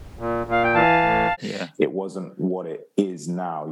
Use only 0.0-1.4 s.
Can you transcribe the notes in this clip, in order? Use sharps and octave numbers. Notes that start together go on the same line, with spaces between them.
A#2
A#2
F5
G5
E3 F5 A5
A2